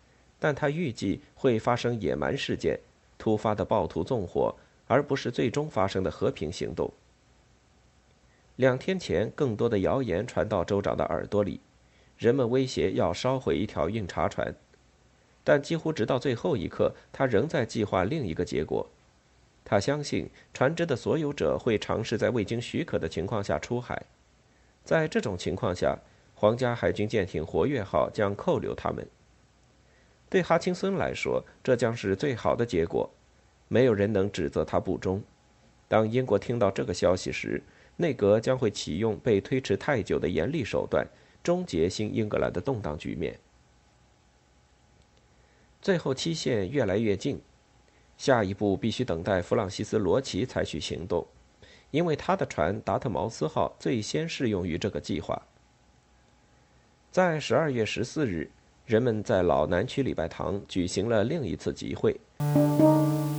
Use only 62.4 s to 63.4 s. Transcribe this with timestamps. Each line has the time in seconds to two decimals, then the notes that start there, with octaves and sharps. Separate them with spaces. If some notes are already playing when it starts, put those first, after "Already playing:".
Already playing: D3
62.56 D4
62.79 D3 D#4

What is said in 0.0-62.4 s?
但他预计会发生野蛮事件、突发的暴徒纵火，而不是最终发生的和平行动。”两天前，更多的谣言传到州长的耳朵里，人们威胁要烧毁一条运茶船，但几乎直到最后一刻，他仍在计划另一个结果。他相信船只的所有者会尝试在未经许可的情况下出海。在这种情况下，皇家海军舰艇“活跃号”将扣留他们。对哈钦森来说，这将是最好的结果，没有人能指责他不忠。当英国听到这个消息时，内阁将会启用被推迟太久的严厉手段，终结新英格兰的动荡局面。最后期限越来越近，下一步必须等待弗朗西斯·罗奇采取行动，因为他的船“达特茅斯号”最先适用于这个计划。在十二月十四日。人们在老南区礼拜堂举行了另一次集会，